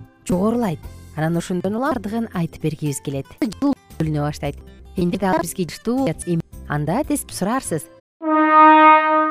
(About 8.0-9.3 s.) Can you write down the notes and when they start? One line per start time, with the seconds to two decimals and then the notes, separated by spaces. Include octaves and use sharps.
8.24 D#4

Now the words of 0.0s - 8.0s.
Жогорулайт. Анан ошондон улам бардыгын айтып бергибиз келет. Бөлүнө баштайт. Бизге анда сурарсыз.